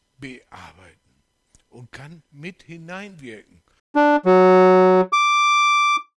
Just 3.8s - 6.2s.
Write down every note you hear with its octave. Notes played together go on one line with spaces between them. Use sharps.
D4
F#3
D6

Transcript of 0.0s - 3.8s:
bearbeiten und kann mit hineinwirken.